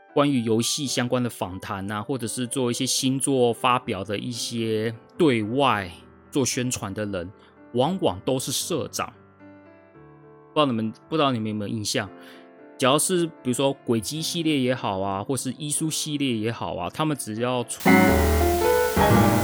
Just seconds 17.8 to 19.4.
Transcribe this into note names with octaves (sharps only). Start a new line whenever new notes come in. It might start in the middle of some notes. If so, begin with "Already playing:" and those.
G#2 F#3 C#4 F#5 B6 C7
D#1
F4
A4 B4
G1 G#4 A4 D#5 G#5
G#1 G2 A#2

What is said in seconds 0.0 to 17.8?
关于游戏相关的访谈啊，或者是做一些新作发表的一些对外做宣传的人，往往都是社长。不知道你们不知道你们有没有印象？只要是比如说轨迹系列也好啊，或是伊苏系列也好啊，他们只要